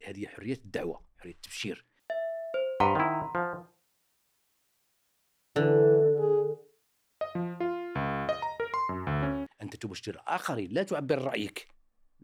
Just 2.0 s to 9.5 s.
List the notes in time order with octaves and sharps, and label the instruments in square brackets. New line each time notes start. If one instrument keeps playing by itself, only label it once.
[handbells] E5
C5
[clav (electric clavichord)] G2 [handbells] F#5 A#5 C6
[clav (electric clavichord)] D#3 E4
F3
[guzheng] D3 [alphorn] E3
[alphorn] G#4
[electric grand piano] D#5
F3
F4
C#2
D#5
A#5
A#4
C6
F#2
D2
C#4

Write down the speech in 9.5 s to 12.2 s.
أنت تبشر الآخرين لا تعبر رأيك